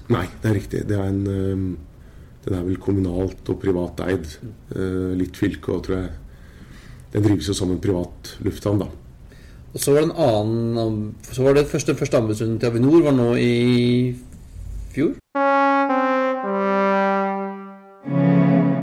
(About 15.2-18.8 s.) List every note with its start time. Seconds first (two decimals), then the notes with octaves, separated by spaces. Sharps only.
15.36 C#4
15.89 C4
16.45 G3
18.04 C#3 E3 F3 A3 B3 C#4